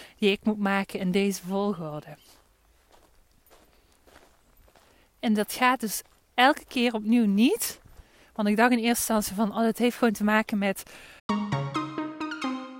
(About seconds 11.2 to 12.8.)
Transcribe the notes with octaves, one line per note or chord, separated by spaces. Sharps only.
G#3 A#5 C#6
C#3 A#5 C#6
D#4 C6 D#6
D#4
D#4 D#6
F6
C4 C6 D#6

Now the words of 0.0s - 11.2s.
die ik moet maken in deze volgorde. En dat gaat dus elke keer opnieuw niet. Want ik dacht in eerste instantie van, oh, het heeft gewoon te maken met